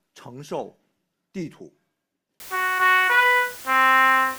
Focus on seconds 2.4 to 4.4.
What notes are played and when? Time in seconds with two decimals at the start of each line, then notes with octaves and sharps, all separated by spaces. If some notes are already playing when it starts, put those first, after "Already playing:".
2.52 F#4
2.80 F#4
3.10 B4
3.67 C4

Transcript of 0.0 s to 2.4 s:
承受地图，